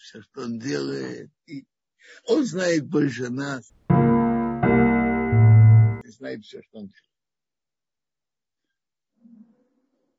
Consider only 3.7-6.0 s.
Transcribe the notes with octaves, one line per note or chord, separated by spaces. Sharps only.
C#2 A#3
C2 A#3
A2